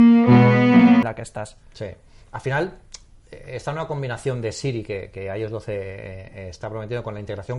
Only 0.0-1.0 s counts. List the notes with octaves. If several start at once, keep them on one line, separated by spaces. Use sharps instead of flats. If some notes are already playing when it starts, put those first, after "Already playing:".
Already playing: A#3
B2 G#3 B3
F#3 A#3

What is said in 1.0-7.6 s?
la que estás. Sí. Al final, está una combinación de Siri que, que iOS 12 eh, está prometiendo con la integración